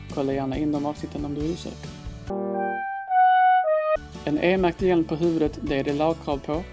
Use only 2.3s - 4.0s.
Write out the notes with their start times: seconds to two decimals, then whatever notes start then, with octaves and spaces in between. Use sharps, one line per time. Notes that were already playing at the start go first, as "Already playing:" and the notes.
Already playing: A#2 G3
2.53 G5
3.09 F#5
3.65 D#5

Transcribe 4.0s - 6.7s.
En E-märkt hjälm på huvudet, det är det lagkrav på.